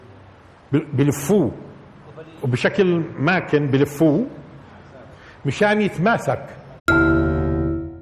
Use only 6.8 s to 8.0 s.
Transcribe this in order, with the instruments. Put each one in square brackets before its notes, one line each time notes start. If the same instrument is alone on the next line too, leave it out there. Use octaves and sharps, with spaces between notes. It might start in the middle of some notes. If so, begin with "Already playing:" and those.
[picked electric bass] F1 B2 D3 [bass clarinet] D#2 [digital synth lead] E4 [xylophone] F6